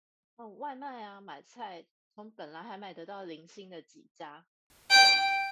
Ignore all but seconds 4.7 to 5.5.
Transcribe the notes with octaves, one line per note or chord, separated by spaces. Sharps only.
G5